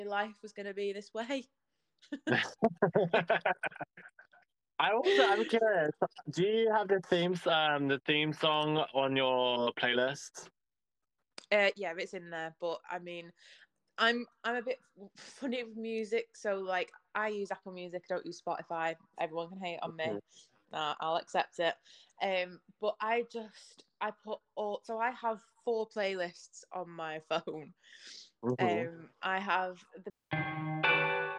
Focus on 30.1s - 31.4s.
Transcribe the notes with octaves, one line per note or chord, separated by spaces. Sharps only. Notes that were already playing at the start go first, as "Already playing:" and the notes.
D#3
G4 B4 C#5 F#5 G5 A5